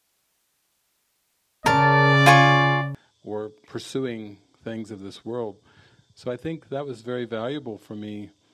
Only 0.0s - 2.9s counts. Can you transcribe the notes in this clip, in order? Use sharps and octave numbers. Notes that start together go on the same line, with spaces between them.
C#3 A#4 D5 A5
F4 G#5 C#6